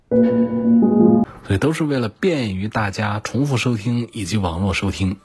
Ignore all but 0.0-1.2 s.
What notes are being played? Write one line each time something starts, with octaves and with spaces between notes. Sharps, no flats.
A#2 B4
A#2
A#2
A#2
G#3
F3